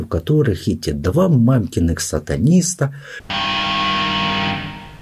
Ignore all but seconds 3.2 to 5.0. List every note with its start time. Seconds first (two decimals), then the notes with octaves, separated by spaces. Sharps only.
3.30 G2 D#3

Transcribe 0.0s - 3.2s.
в которых эти два мамкиных сатаниста